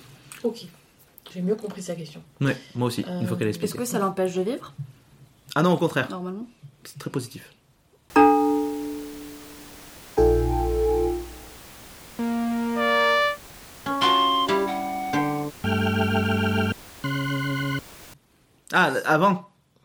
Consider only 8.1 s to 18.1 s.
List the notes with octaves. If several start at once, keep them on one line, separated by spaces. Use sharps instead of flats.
D4 A4 A#5
A#1 D#4 F4 A4 G5 G#5
A#3
D5
C#4
F4 F#4 A5 C6
G3 E4 G4
F#5
D3 G4 C5
G2 A3 G5 F6
C#3 C6 F#6